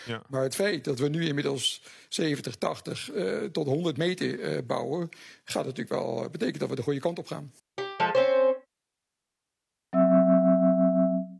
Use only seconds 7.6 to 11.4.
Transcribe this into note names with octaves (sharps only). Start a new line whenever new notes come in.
G4
F3 G#3 A4
C4 C#4 C5
F#3 C4 E5 E6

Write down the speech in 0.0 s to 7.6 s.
Ja. Maar het feit dat we nu inmiddels 70, 80 uh, tot 100 meter bouwen, gaat natuurlijk wel betekenen dat we de goede kant op gaan.